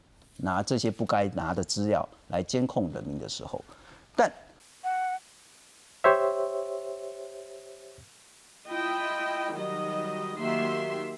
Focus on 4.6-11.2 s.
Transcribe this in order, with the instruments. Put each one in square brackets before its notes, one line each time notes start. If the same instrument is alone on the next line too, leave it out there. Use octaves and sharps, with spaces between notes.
[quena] F#5
[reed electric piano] G4 C5 C#5 E5
[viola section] E4 F4 D#5 G5
D#3 F#3 G3 D#5
D#3 F#3 A#3 G4 E5 C6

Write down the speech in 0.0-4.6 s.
拿这些不该拿的资料来监控人民的时候，但。